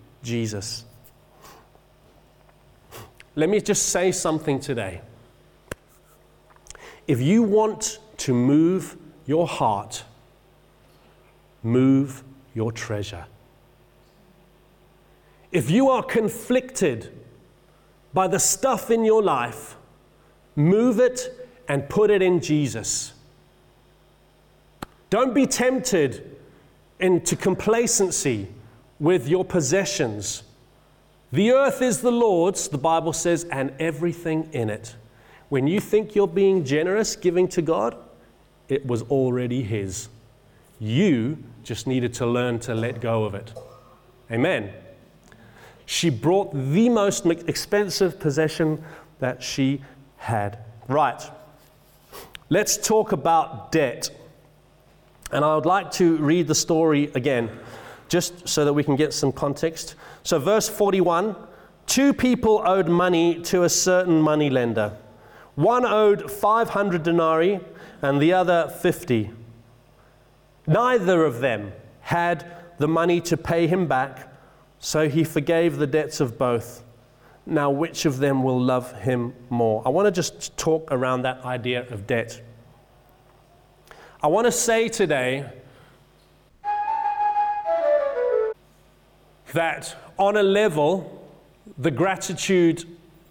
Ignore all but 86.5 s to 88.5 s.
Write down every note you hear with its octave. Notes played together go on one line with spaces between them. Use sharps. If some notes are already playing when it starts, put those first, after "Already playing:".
G#5
A5
G#5
G#5
G#5
E5
D5
C#5
B4
A4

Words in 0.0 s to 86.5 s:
Jesus. Let me just say something today. If you want to move your heart, move your treasure. If you are conflicted by the stuff in your life, move it and put it in Jesus. Don't be tempted into complacency with your possessions. The earth is the Lord's, the Bible says, and everything in it. When you think you're being generous, giving to God, it was already His. You just needed to learn to let go of it. Amen. She brought the most expensive possession that she had. Right. Let's talk about debt. And I would like to read the story again, just so that we can get some context. So, verse 41 two people owed money to a certain money lender. One owed 500 denarii and the other 50. Neither of them had the money to pay him back, so he forgave the debts of both. Now, which of them will love him more? I want to just talk around that idea of debt. I want to say today